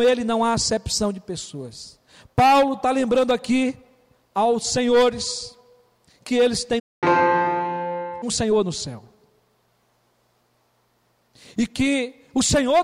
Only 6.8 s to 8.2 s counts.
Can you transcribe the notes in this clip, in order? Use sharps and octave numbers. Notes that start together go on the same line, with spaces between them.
F3 C5